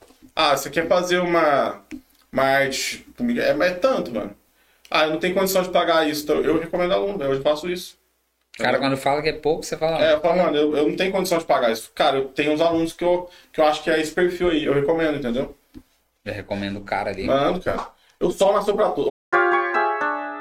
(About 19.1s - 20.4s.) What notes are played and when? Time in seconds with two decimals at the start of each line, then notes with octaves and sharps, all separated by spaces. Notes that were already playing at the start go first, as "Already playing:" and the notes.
19.32 F4 G4 C#5 F5
19.52 G4 C#6
19.74 G#4 E5 E6
20.01 D4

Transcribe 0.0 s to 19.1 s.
Ah, você quer fazer uma, uma arte comigo? É, é tanto, mano. Ah, eu não tenho condição de pagar isso. Então eu recomendo aluno, eu faço isso. Cara, quando fala que é pouco, você fala. É, eu falo, mano, eu, eu não tenho condição de pagar isso. Cara, eu tenho uns alunos que eu, que eu acho que é esse perfil aí. Eu recomendo, entendeu? Eu recomendo o cara ali. Mano, cara. O sol nasceu pra tudo.